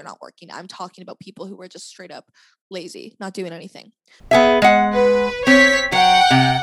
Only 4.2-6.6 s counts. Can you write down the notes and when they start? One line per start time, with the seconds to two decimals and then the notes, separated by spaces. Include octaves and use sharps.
4.31 B3 G#4 E5
4.62 G#3 F#5
4.95 B4
5.47 C4 C#5 B6
5.92 F#3 F#5 G5
6.31 C3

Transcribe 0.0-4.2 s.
not working. I'm talking about people who are just straight up lazy, not doing anything.